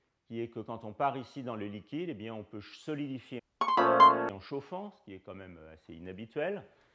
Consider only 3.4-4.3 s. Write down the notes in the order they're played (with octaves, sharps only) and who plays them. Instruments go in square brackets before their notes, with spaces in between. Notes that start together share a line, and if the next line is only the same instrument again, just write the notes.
[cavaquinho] C#6
C6
[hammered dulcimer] A#2 F3 A3 C#4 [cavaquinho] B5
[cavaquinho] C6